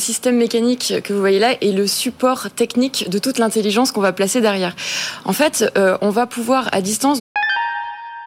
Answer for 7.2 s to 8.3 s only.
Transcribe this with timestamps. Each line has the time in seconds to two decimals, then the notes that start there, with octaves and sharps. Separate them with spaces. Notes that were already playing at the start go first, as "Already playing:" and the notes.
7.36 G#5
7.43 A6
7.49 G6
7.56 A#5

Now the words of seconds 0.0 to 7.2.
système mécanique que vous voyez là est le support technique de toute l'intelligence qu'on va placer derrière. En fait, on va pouvoir à distance.